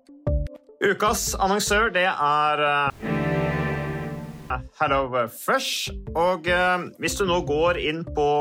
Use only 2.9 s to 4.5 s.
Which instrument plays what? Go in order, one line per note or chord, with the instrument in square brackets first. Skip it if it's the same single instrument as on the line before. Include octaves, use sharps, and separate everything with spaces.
[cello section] D#2 D3 E3 A3 G4